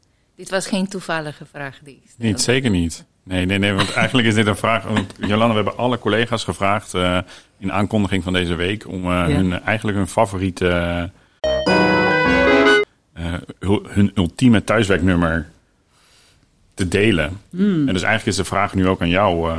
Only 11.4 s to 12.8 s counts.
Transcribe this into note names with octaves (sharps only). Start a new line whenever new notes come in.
C2 D#5
D#1 G#2 F#3 G3 D#4 B4 B5
D#3 G6
C2 F2 C#5
C4 C#4 E4 G#4
G#4 F#6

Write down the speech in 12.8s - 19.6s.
eh, hu- hun ultieme thuiswerknummer te delen. Hmm. En dus eigenlijk is de vraag nu ook aan jou: